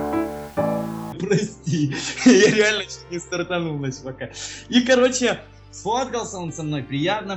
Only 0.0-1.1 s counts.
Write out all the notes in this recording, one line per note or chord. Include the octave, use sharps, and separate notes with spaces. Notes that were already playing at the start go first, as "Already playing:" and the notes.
Already playing: D2 D3
E4
A1 A2 E3 D5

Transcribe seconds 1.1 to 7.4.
прости. Я реально чуть не стартанул на чувака. И, короче, сфоткался он со мной, приятно